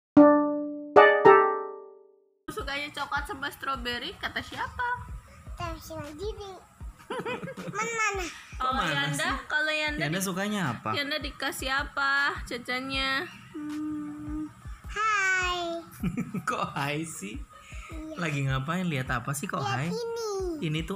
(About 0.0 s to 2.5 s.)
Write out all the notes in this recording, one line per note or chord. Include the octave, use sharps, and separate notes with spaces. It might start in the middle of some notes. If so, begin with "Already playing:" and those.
D4
G#4 D5 D#5 F#5 A5
G4 A4 A#5